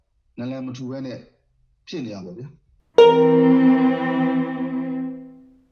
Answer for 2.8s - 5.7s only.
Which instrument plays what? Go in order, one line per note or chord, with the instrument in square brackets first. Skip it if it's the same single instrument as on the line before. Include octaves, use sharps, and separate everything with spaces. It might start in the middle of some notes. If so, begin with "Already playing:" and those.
[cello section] E3 C4 [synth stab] A#4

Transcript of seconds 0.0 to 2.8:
နလန်မထူဘဲနဲ့ဖြစ်နေရပါဗျာ။